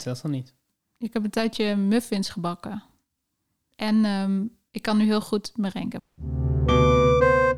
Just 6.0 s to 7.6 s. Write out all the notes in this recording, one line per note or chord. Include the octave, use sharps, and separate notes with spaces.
D2 C3
B2 B4 D6 G7
B3 C5